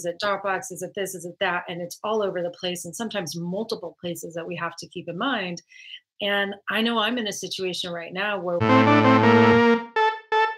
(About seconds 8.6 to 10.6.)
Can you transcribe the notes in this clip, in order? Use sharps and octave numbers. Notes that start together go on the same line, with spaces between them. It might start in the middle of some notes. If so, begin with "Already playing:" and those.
Already playing: A2
C4
D4
C4
A#3
A4
A4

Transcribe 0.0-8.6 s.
it Dropbox? Is it this? Is it that? And it's all over the place and sometimes multiple places that we have to keep in mind. And I know I'm in a situation right now where